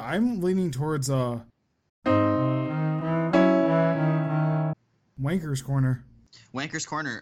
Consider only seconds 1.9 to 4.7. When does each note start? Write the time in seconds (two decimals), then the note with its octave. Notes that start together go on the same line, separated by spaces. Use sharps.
2.06 G#2 C4 D#4
2.38 C3
2.69 D#3
3.02 E3
3.32 F#3 C#4 E4
3.64 E3
3.97 D#3
4.29 D#3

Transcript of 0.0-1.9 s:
I'm leaning towards uh,